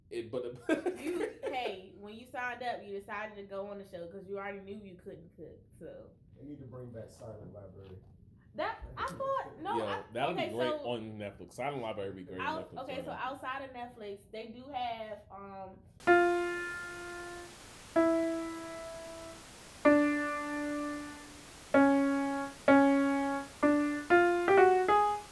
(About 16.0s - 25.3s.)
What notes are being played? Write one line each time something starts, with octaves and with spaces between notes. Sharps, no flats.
F4
E4
D4
C#4
C#4
D4
F4
G4
F#4
G#4